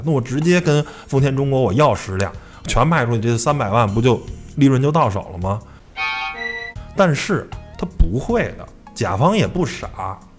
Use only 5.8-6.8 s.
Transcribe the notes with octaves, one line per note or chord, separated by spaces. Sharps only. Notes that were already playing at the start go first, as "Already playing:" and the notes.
G5 A5 C#6 D#6 F6
A#3 B6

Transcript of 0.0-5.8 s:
那我直接跟丰田中国我要十辆，全卖出去，这三百万不就利润就到手了吗？